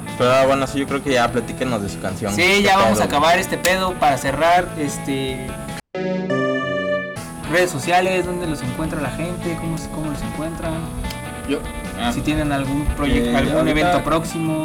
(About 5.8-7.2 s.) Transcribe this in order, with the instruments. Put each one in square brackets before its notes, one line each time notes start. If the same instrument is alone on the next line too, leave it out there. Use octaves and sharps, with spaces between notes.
[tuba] D#2 [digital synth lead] F#3
[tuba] C3 [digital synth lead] D5
[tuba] F#2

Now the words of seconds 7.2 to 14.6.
redes sociales, dónde los encuentra la gente, cómo, cómo los encuentran, Yo, ah, si tienen algún proyecto, Eh, algún ahorita- evento próximo.